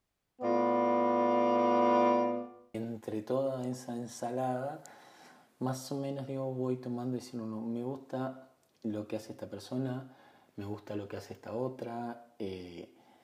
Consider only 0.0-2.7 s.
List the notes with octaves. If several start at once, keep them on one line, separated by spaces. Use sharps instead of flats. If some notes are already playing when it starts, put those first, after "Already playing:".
A2 B3 F4 D5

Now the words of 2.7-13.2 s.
entre toda esa ensalada, más o menos digo, voy tomando y diciendo, no, me gusta lo que hace esta persona, me gusta lo que hace esta otra. Eh,